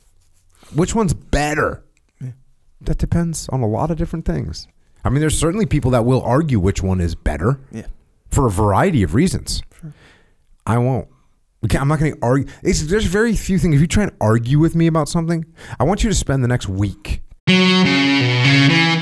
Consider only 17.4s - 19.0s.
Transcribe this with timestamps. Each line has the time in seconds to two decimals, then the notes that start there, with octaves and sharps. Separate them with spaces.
17.49 F#3
17.85 C#3
18.21 B2
18.44 C#3
18.69 E3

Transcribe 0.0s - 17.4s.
Which one's better? That depends on a lot of different things. I mean, there's certainly people that will argue which one is better Yeah. for a variety of reasons. Sure. I won't. I'm not going to argue. It's, there's very few things. If you try and argue with me about something, I want you to spend the next week